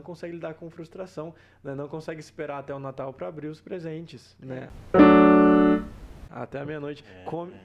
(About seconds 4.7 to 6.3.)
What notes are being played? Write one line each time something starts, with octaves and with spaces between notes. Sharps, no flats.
F#3 A3 D4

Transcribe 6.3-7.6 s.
É. Até a meia-noite. É. Com,